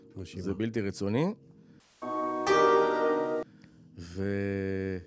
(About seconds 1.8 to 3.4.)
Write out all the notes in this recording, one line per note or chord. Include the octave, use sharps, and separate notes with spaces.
B2 D#4 C#6
D4 G4 A#4 D#5 A#5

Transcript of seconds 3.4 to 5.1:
ו...